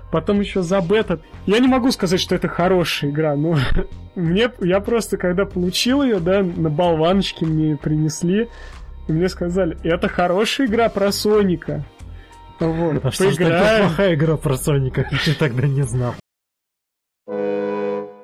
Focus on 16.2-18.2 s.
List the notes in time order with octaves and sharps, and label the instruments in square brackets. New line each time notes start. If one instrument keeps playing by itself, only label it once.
[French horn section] G#2 D#3 G#3 B4